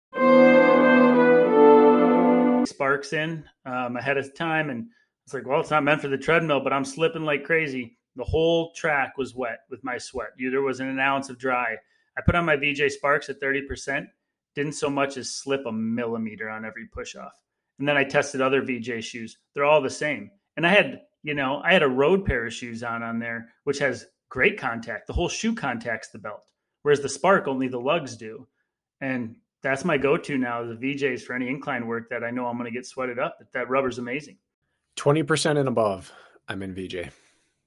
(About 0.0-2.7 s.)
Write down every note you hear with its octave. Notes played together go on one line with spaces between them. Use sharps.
E3 B3 D4 C5
C5
B4
F3 B3 D4 A4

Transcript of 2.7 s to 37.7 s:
Sparks in um, ahead of time," and it's like, "Well, it's not meant for the treadmill, but I'm slipping like crazy." The whole track was wet with my sweat. There wasn't an ounce of dry. I put on my VJ Sparks at thirty percent, didn't so much as slip a millimeter on every push off. And then I tested other VJ shoes; they're all the same. And I had you know, I had a road pair of shoes on on there, which has great contact. The whole shoe contacts the belt, whereas the Spark only the lugs do. And that's my go-to now. The VJs for any incline work that I know I'm going to get sweated up. That, that rubber's amazing. Twenty percent and above, I'm in VJ.